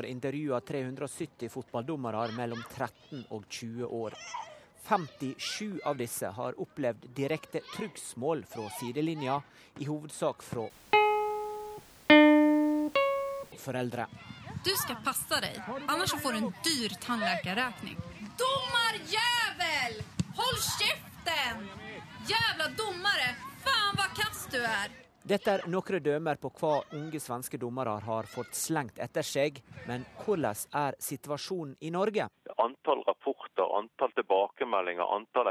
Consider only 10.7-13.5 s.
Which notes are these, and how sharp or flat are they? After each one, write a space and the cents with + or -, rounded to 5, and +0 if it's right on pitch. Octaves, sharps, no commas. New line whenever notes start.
G#4 +25
D4 +40
C#5 -5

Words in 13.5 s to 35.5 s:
foreldre. Du skal passe deg, ellers får du en dyr tannlegeregning. Dommerjævel! Hold kjeften! Jævla dommere! Faen, hva kass du er! Dette er noen dømmer på hva unge svenske dommere har fått slengt etter seg. Men hvordan er situasjonen i Norge? Antall rapporter, antall tilbakemeldinger, antall